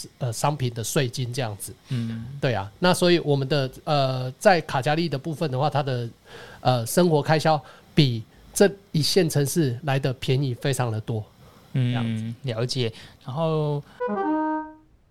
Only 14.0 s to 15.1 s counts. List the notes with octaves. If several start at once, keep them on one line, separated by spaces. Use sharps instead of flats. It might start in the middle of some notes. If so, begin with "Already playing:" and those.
B4
G#3
G4
D#4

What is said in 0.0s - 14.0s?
呃商品的税金这样子，嗯，对啊，那所以我们的呃在卡加利的部分的话，它的呃生活开销比这一线城市来的便宜非常的多，嗯，了解。然后